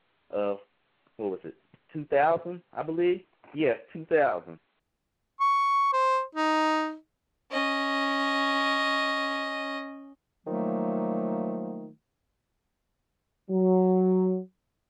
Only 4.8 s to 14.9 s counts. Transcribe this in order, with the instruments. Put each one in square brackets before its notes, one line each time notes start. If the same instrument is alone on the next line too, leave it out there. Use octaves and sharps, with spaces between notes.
[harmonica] C#6
C5
D#4
[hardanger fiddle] C#4 D#5
[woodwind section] D#3 F3 F#3 A3 A#3
[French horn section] F#3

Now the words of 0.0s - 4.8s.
of, what was it, 2000, I believe, Yes, 2000.